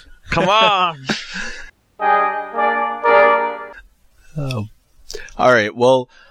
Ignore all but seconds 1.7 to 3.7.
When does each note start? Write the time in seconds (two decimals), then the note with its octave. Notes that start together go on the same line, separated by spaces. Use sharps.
2.00 G3 D4 G#4 D#5 G5
2.53 A#3 D4 G#4 D5
3.04 G3 A#3 D4 G#4 A#4 D5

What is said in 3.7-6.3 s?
Oh. All right. Well,